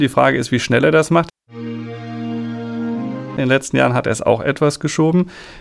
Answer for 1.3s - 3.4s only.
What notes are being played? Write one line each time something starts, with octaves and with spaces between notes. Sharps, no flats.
A#2 A#3 D#4 A#4
F5
C3 G#3 C4 D#4 C5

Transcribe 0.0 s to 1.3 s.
Die Frage ist, wie schnell er das macht.